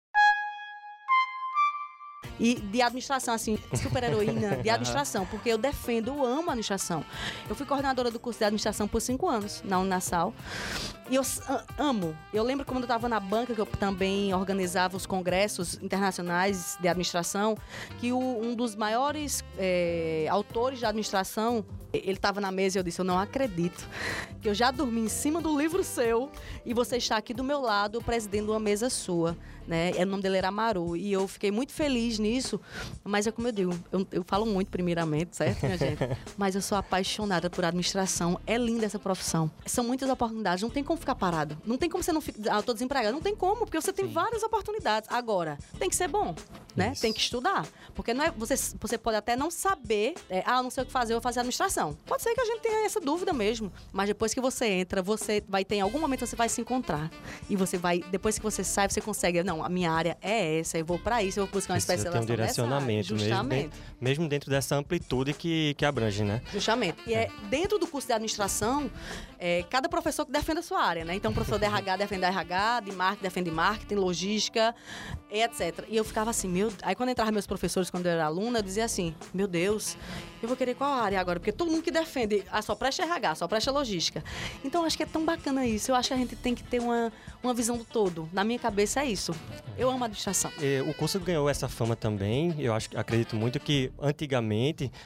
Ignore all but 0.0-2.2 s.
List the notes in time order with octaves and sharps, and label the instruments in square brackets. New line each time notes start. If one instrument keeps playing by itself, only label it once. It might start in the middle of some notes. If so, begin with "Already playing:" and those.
[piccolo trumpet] G#5
C6
D6